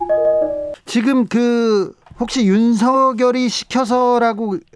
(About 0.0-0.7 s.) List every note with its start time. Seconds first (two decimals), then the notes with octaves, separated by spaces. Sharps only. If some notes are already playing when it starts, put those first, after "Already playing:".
Already playing: F4 G#5
0.09 D#5
0.17 A#4
0.25 D#5
0.41 D#4 D5